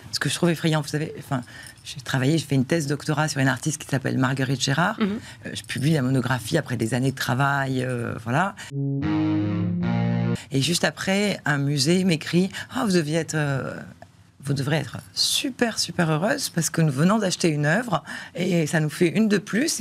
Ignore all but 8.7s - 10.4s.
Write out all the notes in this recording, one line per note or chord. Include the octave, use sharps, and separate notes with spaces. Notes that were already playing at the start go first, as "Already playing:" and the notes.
Already playing: C#3
G#2 D#3
F3
A#2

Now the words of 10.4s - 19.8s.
Et juste après, un musée m'écrit Ah, vous deviez être. Euh, vous devrez être super, super heureuse parce que nous venons d'acheter une œuvre et ça nous fait une de plus.